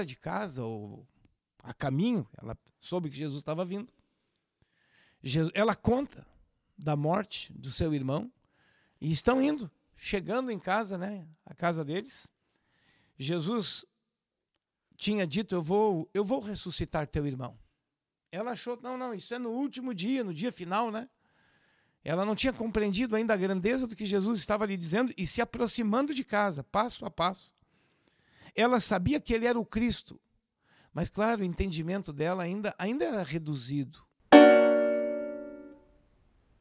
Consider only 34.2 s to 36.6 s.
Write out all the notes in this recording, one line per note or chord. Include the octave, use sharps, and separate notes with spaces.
A#3 C#4 D4 F#4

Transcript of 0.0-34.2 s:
de casa ou a caminho, ela soube que Jesus estava vindo. ela conta da morte do seu irmão e estão indo, chegando em casa, né, a casa deles. Jesus tinha dito: "Eu vou, eu vou ressuscitar teu irmão". Ela achou: "Não, não, isso é no último dia, no dia final, né? Ela não tinha compreendido ainda a grandeza do que Jesus estava lhe dizendo e se aproximando de casa, passo a passo. Ela sabia que ele era o Cristo, mas claro, o entendimento dela ainda, ainda era reduzido,